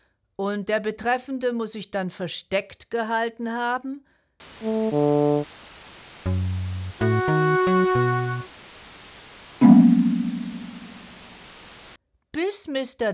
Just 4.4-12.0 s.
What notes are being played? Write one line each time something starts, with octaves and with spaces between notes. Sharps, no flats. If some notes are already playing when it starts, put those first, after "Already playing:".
A3
D3
F#2
A2 F#4
D#3
F#3
B2
F3 F#3 G#3 A#3 B3 C#4